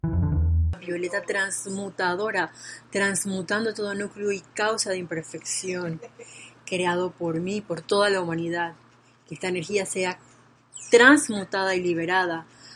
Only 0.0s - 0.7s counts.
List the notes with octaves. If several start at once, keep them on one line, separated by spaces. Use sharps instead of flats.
E3
F2
D3
E2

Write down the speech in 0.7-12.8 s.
violeta transmutadora, transmutando todo núcleo y causa de imperfección creado por mí, por toda la humanidad. Que esta energía sea transmutada y liberada